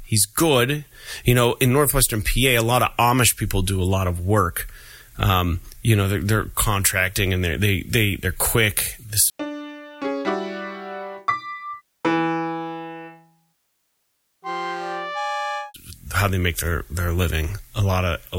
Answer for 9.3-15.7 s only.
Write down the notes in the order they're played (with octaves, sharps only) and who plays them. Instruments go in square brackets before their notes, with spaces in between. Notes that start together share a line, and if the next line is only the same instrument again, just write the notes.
[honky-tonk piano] D4
C#4 G#4
G3 E4 F#4 D5
D6 B6
[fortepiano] E3
[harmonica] F3 G4 [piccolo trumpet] C6
[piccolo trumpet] D5
[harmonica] G#5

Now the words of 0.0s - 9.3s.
He's good. You know, in northwestern PA, a lot of Amish people do a lot of work. Um, you know, they're, they're, contracting and they're, they they they're quick. This